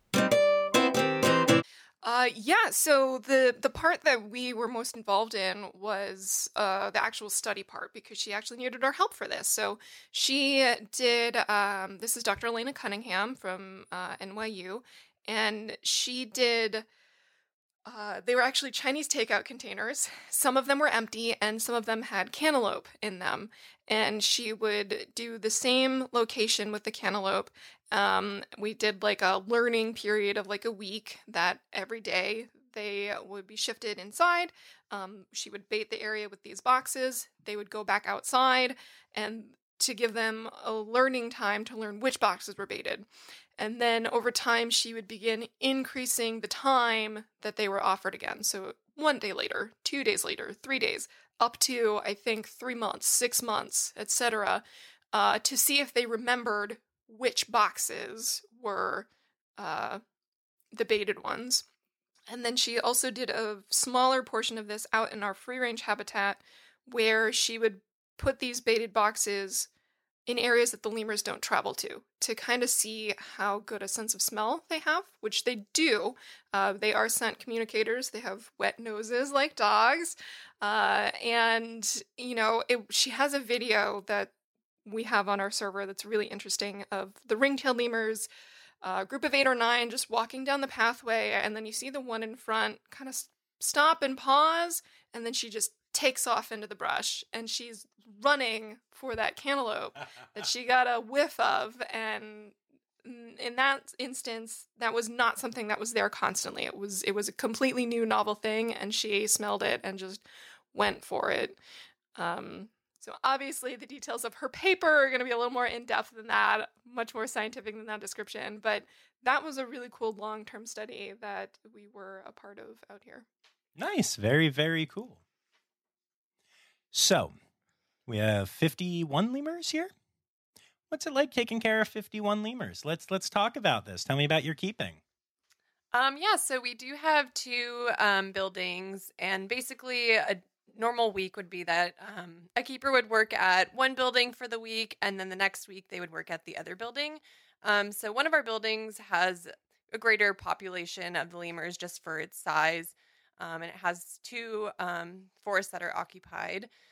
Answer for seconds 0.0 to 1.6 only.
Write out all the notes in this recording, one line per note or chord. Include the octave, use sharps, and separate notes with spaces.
G3 C4 D#4
D5
B3 C4 E4 C5
D#3 C4 G4
E3 C4 D#4 G4 C5
A2 C3 E3 C4 E4 D5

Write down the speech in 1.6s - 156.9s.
Uh, yeah. So the the part that we were most involved in was uh, the actual study part because she actually needed our help for this. So she did. Um, this is Dr. Elena Cunningham from uh, NYU, and she did. Uh, they were actually Chinese takeout containers. Some of them were empty, and some of them had cantaloupe in them. And she would do the same location with the cantaloupe. Um, we did like a learning period of like a week that every day they would be shifted inside. Um, she would bait the area with these boxes. They would go back outside and to give them a learning time to learn which boxes were baited. And then over time, she would begin increasing the time that they were offered again. So one day later, two days later, three days, up to I think three months, six months, etc., uh, to see if they remembered which boxes were uh, the baited ones. And then she also did a smaller portion of this out in our free range habitat where she would put these baited boxes in areas that the lemurs don't travel to to kind of see how good a sense of smell they have, which they do. Uh, they are scent communicators. They have wet noses like dogs. Uh, and, you know, it, she has a video that we have on our server that's really interesting of the ring-tailed lemurs, a group of eight or nine just walking down the pathway, and then you see the one in front kind of stop and pause, and then she just takes off into the brush, and she's running for that cantaloupe that she got a whiff of, and in that instance, that was not something that was there constantly. It was it was a completely new novel thing, and she smelled it and just went for it. Um, so obviously, the details of her paper are going to be a little more in depth than that, much more scientific than that description. But that was a really cool long term study that we were a part of out here. Nice. Very, very cool. So, we have 51 lemurs here. What's it like taking care of 51 lemurs? Let's let's talk about this. Tell me about your keeping. Um, yeah, so we do have two um, buildings, and basically a normal week would be that um, a keeper would work at one building for the week, and then the next week they would work at the other building. Um, so one of our buildings has a greater population of the lemurs just for its size, um, and it has two um, forests that are occupied.